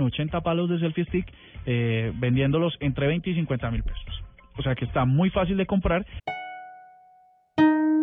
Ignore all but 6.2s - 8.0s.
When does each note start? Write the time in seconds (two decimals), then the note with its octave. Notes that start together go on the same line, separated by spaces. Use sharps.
6.27 F#5
7.58 D#4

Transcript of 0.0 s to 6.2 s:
80 palos de selfie stick eh, vendiéndolos entre 20 y 50 mil pesos. O sea que está muy fácil de comprar,